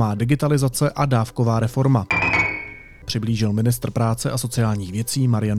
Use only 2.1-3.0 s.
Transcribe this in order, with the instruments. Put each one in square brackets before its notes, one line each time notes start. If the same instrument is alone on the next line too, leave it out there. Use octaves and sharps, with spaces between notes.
[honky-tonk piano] D7
D#7
C#7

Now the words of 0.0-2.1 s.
má digitalizace a dávková reforma,